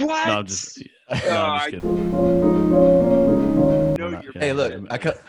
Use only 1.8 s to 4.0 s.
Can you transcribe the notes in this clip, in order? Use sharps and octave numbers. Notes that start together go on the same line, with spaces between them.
F3 G#3 F4
A#2 F3 C#4 F4
F3 G#3 D#4
F3 C#4 F4
A#2 A#3 C#4
C#3 G#3 D#4
D#3 C#4 F4